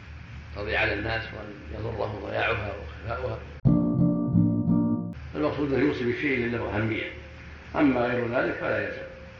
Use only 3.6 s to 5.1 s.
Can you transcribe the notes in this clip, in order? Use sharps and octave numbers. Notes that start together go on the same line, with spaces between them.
C3 F3 A#3 D4
C3 F3 A#3 D4
A2 F3 A#3 D4
A2 F3 A#3 D4